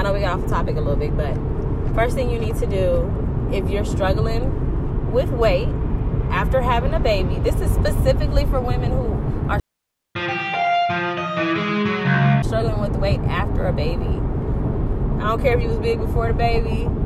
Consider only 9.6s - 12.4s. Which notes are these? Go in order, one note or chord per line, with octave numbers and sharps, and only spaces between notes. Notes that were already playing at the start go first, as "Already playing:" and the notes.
F3
G4
F5
F3
D#5
E3
G#3
F#3
C#2